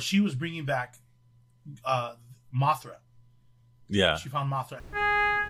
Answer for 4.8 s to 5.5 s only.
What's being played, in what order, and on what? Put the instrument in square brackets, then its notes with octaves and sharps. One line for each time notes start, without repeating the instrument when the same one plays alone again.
[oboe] G#4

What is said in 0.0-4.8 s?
she was bringing back, uh, Mothra. Yeah, She found Mothra,